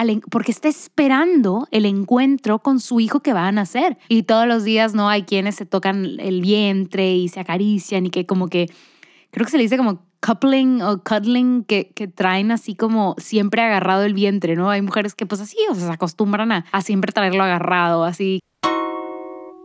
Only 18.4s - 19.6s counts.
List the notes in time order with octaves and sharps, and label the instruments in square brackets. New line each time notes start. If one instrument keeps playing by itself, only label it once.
[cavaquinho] D#4 C5 C#6 [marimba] E4 [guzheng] F#4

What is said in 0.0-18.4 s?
porque está esperando el encuentro con su hijo que va a nacer. Y todos los días no hay quienes se tocan el vientre y se acarician y que como que, creo que se le dice como coupling o cuddling que, que, traen así como siempre agarrado el vientre, ¿no? Hay mujeres que pues así, o sea, se acostumbran a, a, siempre traerlo agarrado, así